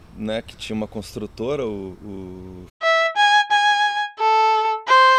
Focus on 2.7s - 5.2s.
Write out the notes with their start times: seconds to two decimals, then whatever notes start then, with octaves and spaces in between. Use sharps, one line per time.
2.82 E5
3.17 G#5
3.51 G#5
4.19 A4
4.88 C5